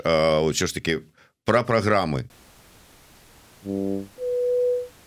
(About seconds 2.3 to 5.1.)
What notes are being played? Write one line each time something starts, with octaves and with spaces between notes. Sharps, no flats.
G2
B4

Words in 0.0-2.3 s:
ўсё ж таки про программы